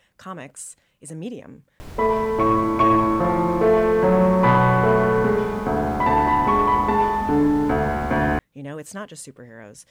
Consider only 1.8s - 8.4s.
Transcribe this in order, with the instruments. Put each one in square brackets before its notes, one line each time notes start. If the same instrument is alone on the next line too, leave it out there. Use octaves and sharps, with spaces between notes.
[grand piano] A3 B5
A2 C#6
A2 C#6
F3
A3
F#3
B2 B5
A3
G#3
D2
B5
D2 A5
B5
G#3 C#6
B5
G#3 A5
D3
D2
D2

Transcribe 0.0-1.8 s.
comics is a medium.